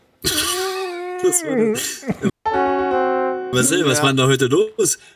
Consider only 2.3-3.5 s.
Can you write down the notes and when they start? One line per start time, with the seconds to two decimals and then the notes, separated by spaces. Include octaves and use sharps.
2.46 A4
2.53 C#4 F#4
2.66 F#4
2.79 F#4
2.91 C4 F#4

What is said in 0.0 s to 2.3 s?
Was war das?